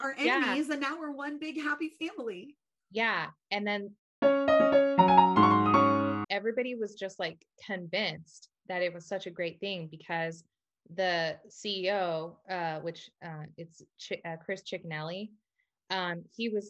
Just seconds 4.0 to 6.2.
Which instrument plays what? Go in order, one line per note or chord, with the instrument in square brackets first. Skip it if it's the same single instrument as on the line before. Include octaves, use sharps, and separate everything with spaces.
[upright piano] C#4 C#5
D#5
C#4
C#5
F#3 A#5
G#5
A#5
G#2 C6
C#6
C6
D#6
C#4 C#6